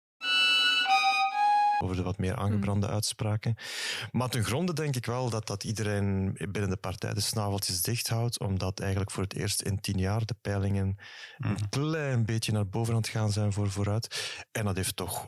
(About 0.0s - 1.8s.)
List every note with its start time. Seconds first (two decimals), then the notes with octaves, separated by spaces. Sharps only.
0.24 E6 F#6
0.88 G5 D#6
1.33 G#5